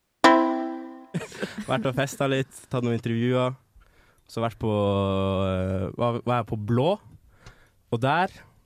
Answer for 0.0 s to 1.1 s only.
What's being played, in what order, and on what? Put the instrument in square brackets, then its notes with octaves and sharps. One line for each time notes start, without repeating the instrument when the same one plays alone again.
[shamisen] C4 E4